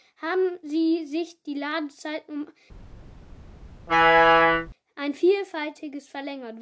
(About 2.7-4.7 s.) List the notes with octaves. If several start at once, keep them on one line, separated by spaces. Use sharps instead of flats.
E3 G#5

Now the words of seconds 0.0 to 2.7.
haben sie sich die Ladezeit um